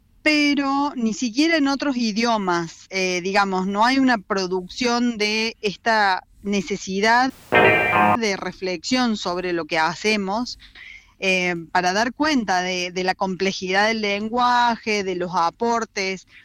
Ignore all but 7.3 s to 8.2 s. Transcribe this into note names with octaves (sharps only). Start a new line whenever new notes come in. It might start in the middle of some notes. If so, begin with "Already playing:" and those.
A1 D#2 G#2 C4 G#4
G4
G#2 F3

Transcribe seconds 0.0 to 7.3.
pero ni siquiera en otros idiomas, eh, digamos, no hay una producción de esta necesidad